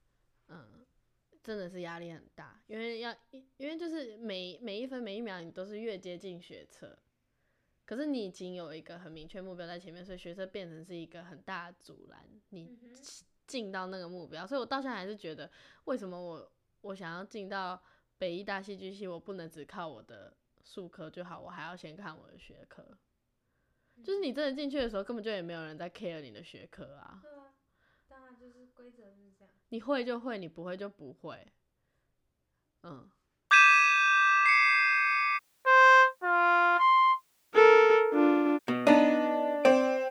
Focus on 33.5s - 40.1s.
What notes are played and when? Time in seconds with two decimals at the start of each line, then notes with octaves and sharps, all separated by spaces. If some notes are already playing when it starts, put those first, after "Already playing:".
33.51 D6 G6 G#6 B6 D#7 E7
34.46 C7 C#7
35.67 C5
36.24 F4
36.78 C6
37.55 A4 A#4
38.14 D4 F4
38.68 B2
38.87 B3 D4 D#4
39.65 C4 D5